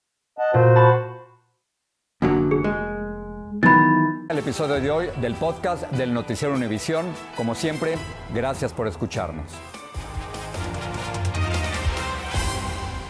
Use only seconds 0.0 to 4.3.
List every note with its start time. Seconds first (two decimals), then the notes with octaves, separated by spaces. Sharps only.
0.38 D#5 F#5 A5
0.54 A#2 F#4 C5
0.76 A5 B5 C#6
2.22 F1 F#2 D3 F#3 A#3
2.51 G#4
2.64 G#3
3.63 D#3 E3 F#3 B3 B5 A6